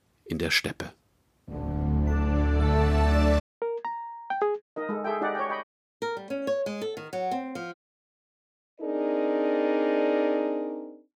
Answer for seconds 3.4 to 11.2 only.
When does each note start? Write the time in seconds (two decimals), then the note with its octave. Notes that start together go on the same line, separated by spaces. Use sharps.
3.62 A#4
3.85 A#5
4.30 G5
4.42 G#4
4.76 D#4 A#4 D#5
4.89 G#3 A4
5.04 G#4 A4 E5 G5
5.21 D#4 G4 D5 F#5
5.35 C#5 G5
5.49 D#5 G5 B5
6.02 A#4
6.17 G3
6.30 C#4
6.47 C#5
6.66 G#3
6.81 A4
6.97 D#3
7.13 F#3
7.31 C4
7.55 F3
8.81 C4 D4 D#4 G#4 A#4 D5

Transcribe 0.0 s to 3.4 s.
in der Steppe.